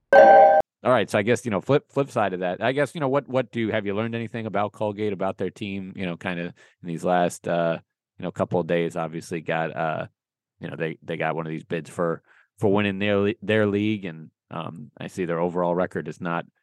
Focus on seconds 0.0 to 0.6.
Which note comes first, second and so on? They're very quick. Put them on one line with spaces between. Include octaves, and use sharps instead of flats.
C#5 G5 D#5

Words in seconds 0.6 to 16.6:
all right, so I guess you know flip flip side of that. I guess you know what what do have you learned anything about Colgate about their team? You know, kind of in these last uh, you know couple of days. Obviously, got uh, you know they they got one of these bids for for winning their their league, and um, I see their overall record is not